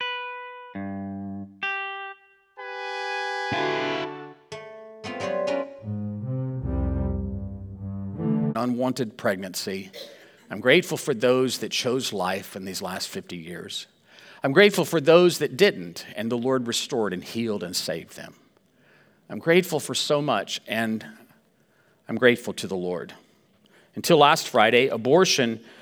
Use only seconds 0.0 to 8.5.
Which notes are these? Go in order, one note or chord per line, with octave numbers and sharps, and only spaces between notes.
B4
G2
G4
G4 B4 G#5
D3 E4 F#4 F5 A5
A3
A3 B3 C4 F4
F#3 G3 B3 C5 C#5
C#4 D4 F4 A#4 B4
G#2
C3
C2 F2 C3 G3
G2
G2
D3 E3 A3